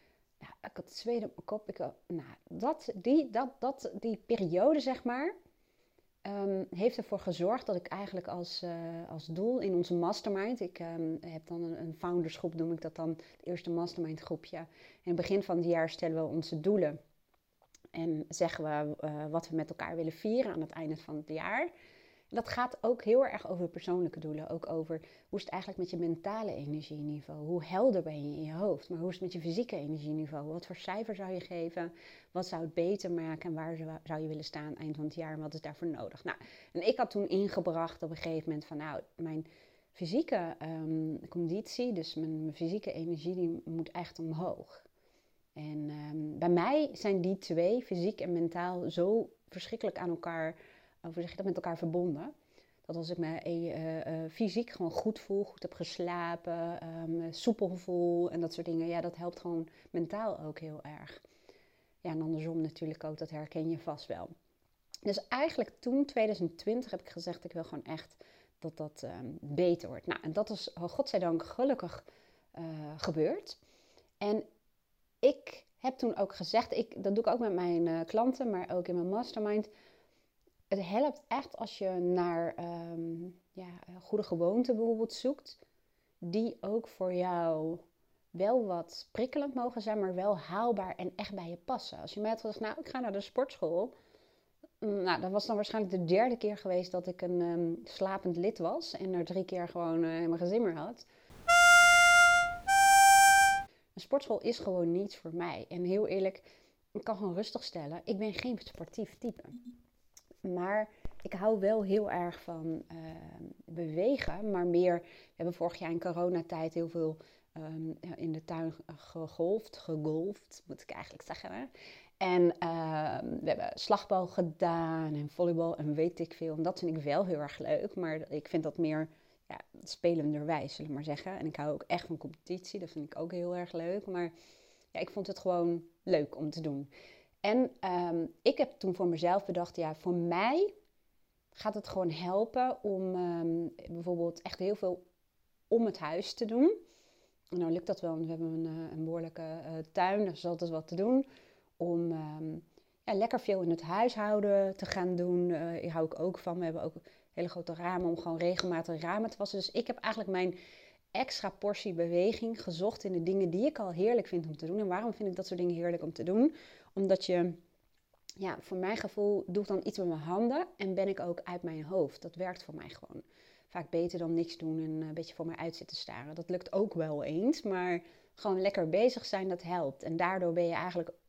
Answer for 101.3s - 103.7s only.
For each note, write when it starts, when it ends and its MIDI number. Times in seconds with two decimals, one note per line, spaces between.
101.50 102.59 77
102.68 103.58 79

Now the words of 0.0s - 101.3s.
ja, ik had zweet op mijn kop. Ik, nou, dat, die, dat, dat, die periode, zeg maar, um, heeft ervoor gezorgd dat ik eigenlijk als, als doel in onze mastermind, ik um, heb dan een, een, foundersgroep, noem ik dat dan, het eerste mastermind groepje. In het begin van het jaar stellen we onze doelen. En zeggen we uh, wat we met elkaar willen vieren aan het einde van het jaar dat gaat ook heel erg over persoonlijke doelen. Ook over hoe is het eigenlijk met je mentale energieniveau? Hoe helder ben je in je hoofd? Maar hoe is het met je fysieke energieniveau? Wat voor cijfer zou je geven? Wat zou het beter maken? En waar zou je willen staan eind van het jaar? En wat is daarvoor nodig? Nou, en ik had toen ingebracht op een gegeven moment van nou, mijn fysieke um, conditie, dus mijn, mijn, fysieke energie, die moet echt omhoog. En um, bij mij zijn die twee, fysiek en mentaal, zo verschrikkelijk aan elkaar hoe zeg je dat, met elkaar verbonden. Dat als ik me uh, uh, fysiek gewoon goed voel, goed heb geslapen, um, soepel voel en dat soort dingen, ja, dat helpt gewoon mentaal ook heel erg. Ja, en andersom natuurlijk ook, dat herken je vast wel. Dus eigenlijk toen, 2020, heb ik gezegd, ik wil gewoon echt dat dat um, beter wordt. Nou, en dat is godzijdank gelukkig gebeurd. En ik heb toen ook gezegd, ik, dat doe ik ook met mijn uh, klanten, maar ook in mijn mastermind het helpt echt als je naar um, ja, goede gewoonten bijvoorbeeld zoekt, die ook voor jou wel wat prikkelend mogen zijn, maar wel haalbaar en echt bij je passen. Als je mij had gezegd, nou, ik ga naar de sportschool. Mm, nou, dat was dan waarschijnlijk de derde keer geweest dat ik een um, slapend lid was en er drie keer gewoon uh, mijn gezin had.